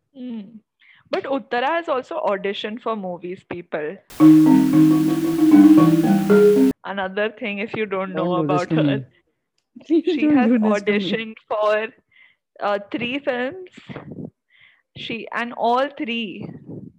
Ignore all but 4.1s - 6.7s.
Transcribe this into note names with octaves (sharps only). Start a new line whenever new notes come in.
D#3 D#4
G3 C4
D#3 D#4
E4
G3 C4
E4
E3 E4
D#4
G3 A#3 D4
D#4
E3 E4
G3 A#3
G3 G#4
C4